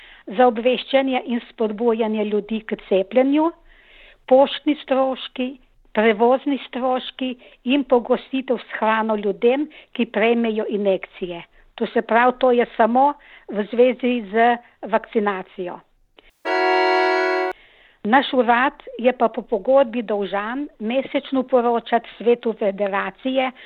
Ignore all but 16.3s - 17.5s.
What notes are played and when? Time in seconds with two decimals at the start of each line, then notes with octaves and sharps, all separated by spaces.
16.46 E4 F#4 A#4 C#5 F#5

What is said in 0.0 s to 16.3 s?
za obveščanje in spodbujanje ljudi k cepljenju, poštni stroški, prevozni stroški in pogostitev s hrano ljudem, ki prejmejo injekcije. To se pravi, to je samo v zvezi z vakcinacijo.